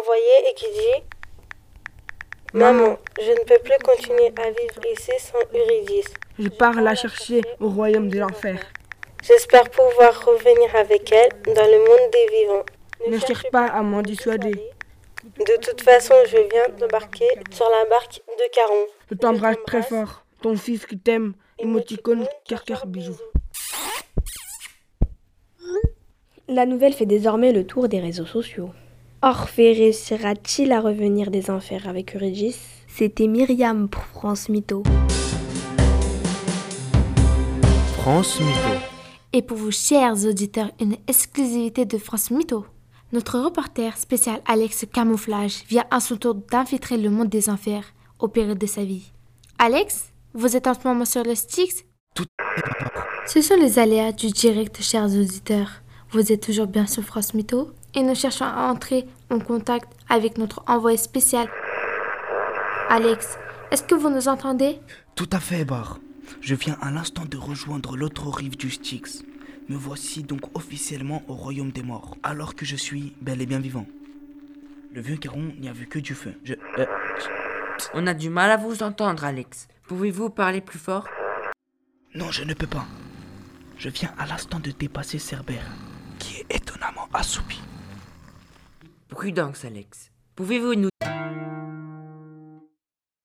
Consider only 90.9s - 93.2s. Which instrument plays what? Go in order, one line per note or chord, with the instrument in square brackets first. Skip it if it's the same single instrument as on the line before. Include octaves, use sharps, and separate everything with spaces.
[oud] D#3 E4